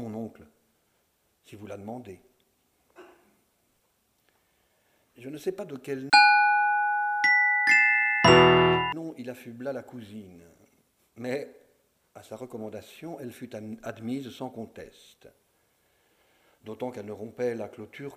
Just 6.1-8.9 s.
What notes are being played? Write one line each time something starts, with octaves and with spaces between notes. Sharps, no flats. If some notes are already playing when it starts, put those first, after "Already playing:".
G#5 F#6
B6
A6 C7 E7
E2 B2 B5 F7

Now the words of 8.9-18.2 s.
nom il affubla la cousine, mais à sa recommandation, elle fut admise sans conteste, d'autant qu'elle ne rompait la clôture